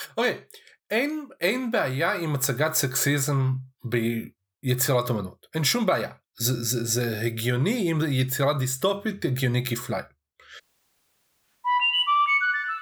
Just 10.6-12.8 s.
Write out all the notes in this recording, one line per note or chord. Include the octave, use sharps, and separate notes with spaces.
B5
F7
F#7
D6
C#7
F#6
A6
E6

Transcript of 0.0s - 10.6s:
אוקיי, אין, אין בעיה עם הצגת סקסיזם ביצירת אמנות. אין שום בעיה. זה, זה, זה הגיוני אם יצירה דיסטופית הגיוני כפליים.